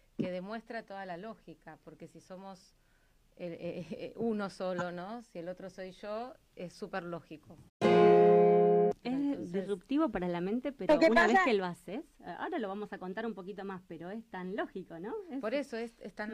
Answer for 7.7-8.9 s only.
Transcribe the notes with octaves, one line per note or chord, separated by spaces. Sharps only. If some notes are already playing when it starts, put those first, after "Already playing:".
F3 G#3 C5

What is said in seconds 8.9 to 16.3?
Es disruptivo para la mente, pero una vez que lo haces, ahora lo vamos a contar un poquito más, pero es tan lógico, ¿no? Por eso es, tan mm.